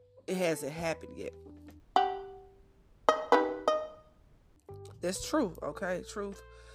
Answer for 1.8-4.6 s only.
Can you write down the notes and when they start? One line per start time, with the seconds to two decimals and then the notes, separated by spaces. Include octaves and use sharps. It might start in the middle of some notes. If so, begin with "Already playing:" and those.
1.96 G4 F#5
3.09 D#5
3.32 D#4 G4 B4
3.68 D#5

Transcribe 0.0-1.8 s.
it hasn't happened yet.